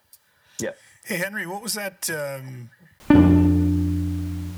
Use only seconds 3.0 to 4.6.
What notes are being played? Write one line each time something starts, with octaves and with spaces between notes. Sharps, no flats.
F2 D4